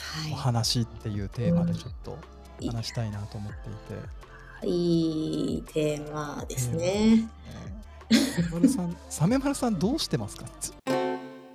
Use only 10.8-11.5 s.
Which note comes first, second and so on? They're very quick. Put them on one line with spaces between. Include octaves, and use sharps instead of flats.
C4 A3 F#4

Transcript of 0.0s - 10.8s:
お話っていうテーマでちょっと話したいなと思っていて。いいテーマですね。丸さん、 サメマルさんどうしてますか？